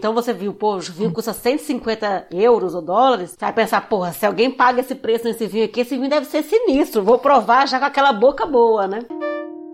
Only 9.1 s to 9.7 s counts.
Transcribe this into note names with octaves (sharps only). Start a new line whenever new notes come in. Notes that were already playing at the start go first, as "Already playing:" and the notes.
Already playing: D#4 F4
D5